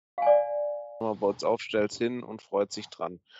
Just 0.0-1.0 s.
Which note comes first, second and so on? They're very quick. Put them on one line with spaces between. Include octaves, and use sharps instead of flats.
F5 G#5 D5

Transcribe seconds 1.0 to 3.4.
Man baut es auf, stellt hin und freut sich dran.